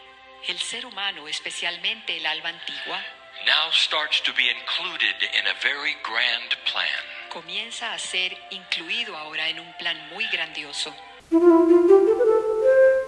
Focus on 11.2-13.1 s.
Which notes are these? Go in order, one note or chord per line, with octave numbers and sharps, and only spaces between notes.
E4
F4
E4
F4
G4
A4
B4
A4
C5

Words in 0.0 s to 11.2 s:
El ser humano, especialmente el alma antigua, now starts to be included in a very grand plan. comienza a ser incluido ahora en un plan muy grandioso.